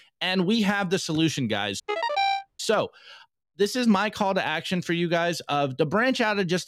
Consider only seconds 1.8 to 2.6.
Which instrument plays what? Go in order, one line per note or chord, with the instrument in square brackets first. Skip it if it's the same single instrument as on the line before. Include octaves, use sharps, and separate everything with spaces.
[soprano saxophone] G#4
E5
A#5
D5
G5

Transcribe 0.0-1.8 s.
And we have the solution, guys.